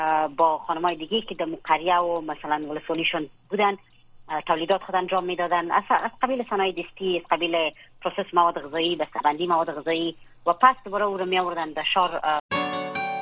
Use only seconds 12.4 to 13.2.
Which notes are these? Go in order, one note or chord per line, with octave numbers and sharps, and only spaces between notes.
D3 F#3 B3 D4 C#5
F#5
G5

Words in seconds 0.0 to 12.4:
با خانمای دیگه که در قریه و مثلا ولسوالیشون بودن تولیدات خود انجام می‌دادن. از, قبیل صنایع دستی از قبیل process مواد غذایی بسته‌بندی مواد غذایی و پس دوباره او رو می آوردن در شهر